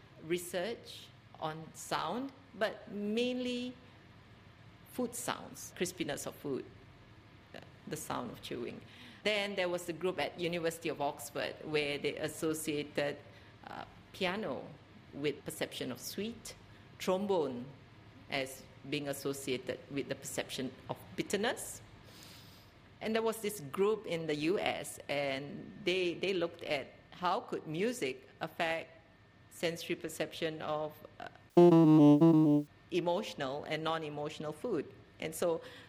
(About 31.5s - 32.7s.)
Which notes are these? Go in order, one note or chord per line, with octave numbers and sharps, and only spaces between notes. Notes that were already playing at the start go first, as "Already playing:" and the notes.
F3
E3
D#3
D3
E3
D#3
D3